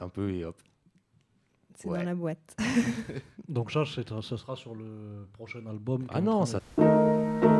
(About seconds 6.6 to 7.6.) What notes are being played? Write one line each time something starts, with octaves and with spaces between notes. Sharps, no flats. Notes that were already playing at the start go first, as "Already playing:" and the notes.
D#3 A3 D#4 A#4
D#3 A3 D#4 A#4